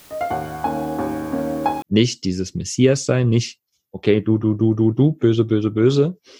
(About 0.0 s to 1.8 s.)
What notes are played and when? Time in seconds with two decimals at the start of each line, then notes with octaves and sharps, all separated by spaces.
0.11 D#5
0.21 F5
0.30 D#2 F#5
0.64 D#3 A#3 C#4 G#5
0.99 D#2
1.32 D#3 A#3 C#4
1.66 G#5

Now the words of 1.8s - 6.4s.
Nicht dieses Messias sein, nicht okay, du du du du du böse böse böse,